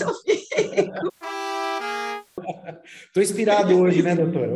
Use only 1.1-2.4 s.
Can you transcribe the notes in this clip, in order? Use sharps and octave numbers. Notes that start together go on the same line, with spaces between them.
E4 G4
A#3 G#4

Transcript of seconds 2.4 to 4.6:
Estou inspirado hoje, né, doutora?